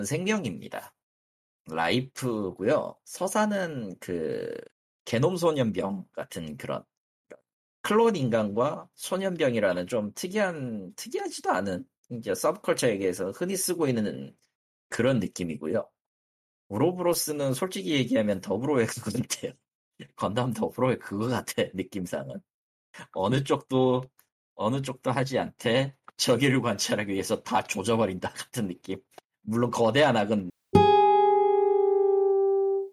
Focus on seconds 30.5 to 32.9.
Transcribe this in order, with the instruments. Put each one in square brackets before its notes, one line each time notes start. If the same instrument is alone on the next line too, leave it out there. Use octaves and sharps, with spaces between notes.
[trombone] G4 [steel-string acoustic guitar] G#4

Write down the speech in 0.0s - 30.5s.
생명입니다. 라이프고요. 서사는 그 개놈 소년병 같은 그런 클론 인간과 소년병이라는 좀 특이한 특이하지도 않은 이제 서브컬처에게서 흔히 쓰고 있는 그런 느낌이고요. 우로브로스는 솔직히 얘기하면 더브로의 그거 같아요. 건담 더브로의 그거 같아 느낌상은 어느 쪽도 어느 쪽도 하지 않되 저기를 관찰하기 위해서 다 조져버린다 같은 느낌. 물론 거대한 악은